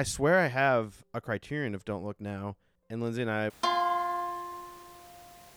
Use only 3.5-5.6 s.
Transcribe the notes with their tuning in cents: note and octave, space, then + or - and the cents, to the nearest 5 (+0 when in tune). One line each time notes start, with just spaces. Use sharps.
F4 +5 G#5 -15 C6 -25